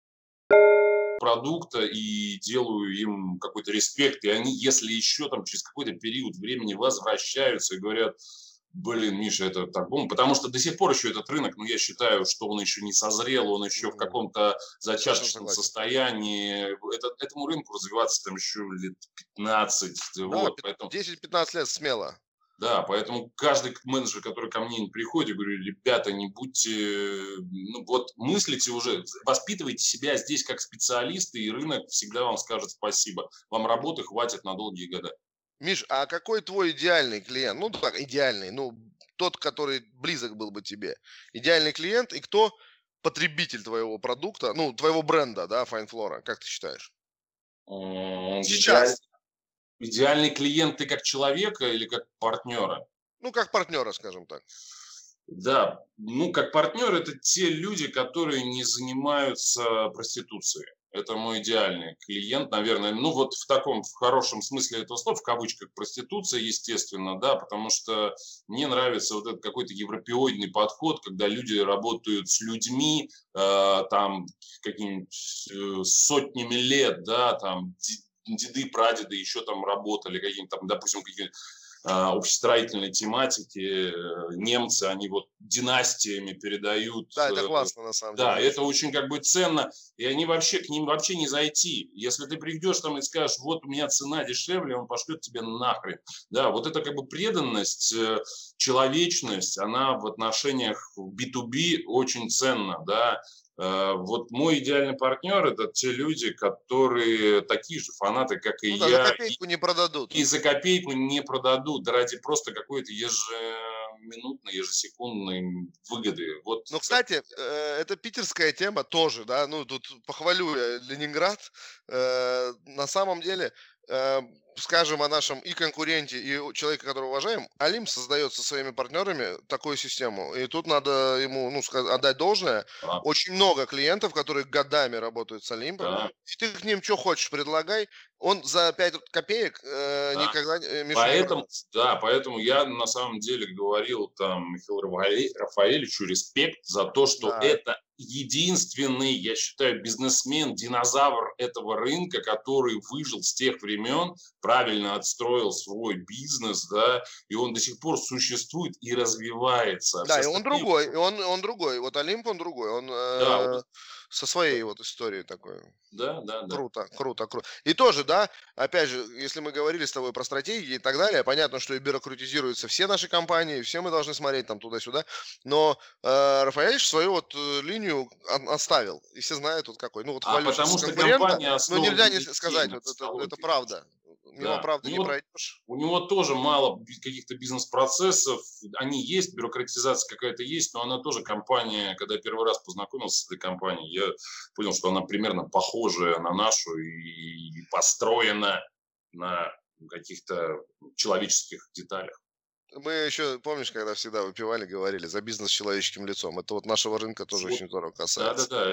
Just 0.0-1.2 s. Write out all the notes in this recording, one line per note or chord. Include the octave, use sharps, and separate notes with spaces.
G#4 D#5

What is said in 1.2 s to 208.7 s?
продукта и делаю им какой-то респект, и они, если еще там через какой-то период времени возвращаются и говорят, Блин, Миша, это так бум, потому что до сих пор еще этот рынок, ну, я считаю, что он еще не созрел, он еще в каком-то зачаточном состоянии. Это, этому рынку развиваться там еще лет 15. Да, вот, поэтому... 10-15 лет смело. Да, поэтому каждый менеджер, который ко мне приходит, говорю, ребята, не будьте, ну вот мыслите уже, воспитывайте себя здесь как специалисты, и рынок всегда вам скажет спасибо. Вам работы хватит на долгие годы. Миш, а какой твой идеальный клиент? Ну, так, идеальный, ну, тот, который близок был бы тебе. Идеальный клиент и кто потребитель твоего продукта, ну, твоего бренда, да, Fine Flora, как ты считаешь? Сейчас. Идеальный клиент ты как человека или как партнера? Ну, как партнера, скажем так. Да, ну, как партнер это те люди, которые не занимаются проституцией. Это мой идеальный клиент, наверное. Ну, вот в таком, в хорошем смысле этого слова, в кавычках, проституция, естественно, да, потому что мне нравится вот этот какой-то европеоидный подход, когда люди работают с людьми, э, там, какими-нибудь э, сотнями лет, да, там, деды, прадеды еще там работали, какие-нибудь там, допустим, какие-нибудь общестроительной тематики. Э, немцы, они вот династиями передают. Да, это э, классно на самом деле. Да, это очень как бы ценно. И они вообще, к ним вообще не зайти. Если ты придешь там и скажешь, вот у меня цена дешевле, он пошлет тебе нахрен. Да, вот это как бы преданность, э, человечность, она в отношениях B2B очень ценна, да. Э, вот мой идеальный партнер– это те люди, которые такие же фанаты, как и ну, я. За копейку не продадут. И за копейку не продадут, да ради просто какой-то ежеминутной, ежесекундной выгоды. Вот. Ну, кстати, э, это питерская тема тоже, да, ну, тут похвалю я Ленинград. Э, на самом деле, скажем о нашем и конкуренте, и человеке, которого уважаем, Алим создает со своими партнерами такую систему. И тут надо ему ну, отдать должное. А. Очень много клиентов, которые годами работают с Олимпом. Да. И ты к ним что хочешь предлагай. Он за 5 копеек э, да. никогда э, не поэтому, Да, поэтому я на самом деле говорил там Михаилу Рафаэлевичу респект за то, что да. это единственный, я считаю, бизнесмен, динозавр этого рынка, который выжил с тех времен, правильно отстроил свой бизнес, да, и он до сих пор существует и развивается. Да, и он другой, и он, он другой. Вот Олимп, он другой. Он, да, э, вот со своей вот историей такой. Да, да, да. Круто, круто, круто. И тоже, да, опять же, если мы говорили с тобой про стратегии и так далее, понятно, что и бюрократизируются все наши компании, все мы должны смотреть там туда-сюда, но э, Рафаэльевич свою вот э, линию оставил, и все знают вот какой. Ну вот а потому что компания Ну нельзя не сказать, вот это, это правда мимо да. правды не пройдешь. У него тоже мало каких-то бизнес-процессов, они есть, бюрократизация какая-то есть, но она тоже компания, когда я первый раз познакомился с этой компанией, я понял, что она примерно похожая на нашу и построена на каких-то человеческих деталях. Мы еще, помнишь, когда всегда выпивали, говорили за бизнес с человеческим лицом. Это вот нашего рынка тоже вот. очень здорово касается. Да-да-да,